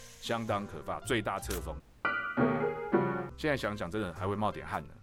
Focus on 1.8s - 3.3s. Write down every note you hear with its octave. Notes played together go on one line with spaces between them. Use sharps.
D6 D#6 F6 F#6 B6 D7
D#2 B2 D#3 A3 A#3
G#4 A#4
C#3 F3 G3 F#4